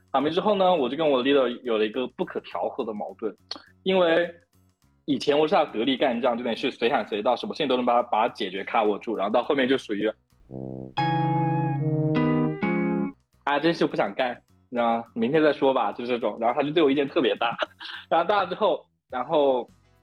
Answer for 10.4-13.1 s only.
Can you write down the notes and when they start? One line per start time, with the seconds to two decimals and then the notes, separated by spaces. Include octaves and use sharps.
10.51 C2
10.98 C#3 E3 D#4 G#5
11.80 D#3
12.16 B3 G4
12.63 F3 G#3 C#4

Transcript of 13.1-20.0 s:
啊，真是不想干，你知道吗？明天再说吧，就这种，然后他就对我意见特别大，然后大了之后，然后